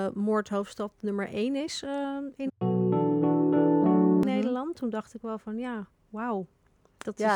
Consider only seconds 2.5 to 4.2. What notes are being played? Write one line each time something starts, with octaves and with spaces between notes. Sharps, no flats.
B2 F#3 B3 F#4 A4
E3 D4 A4
E3 D4 F#4
E3 D4 A4
F#3 A3 D4 F#4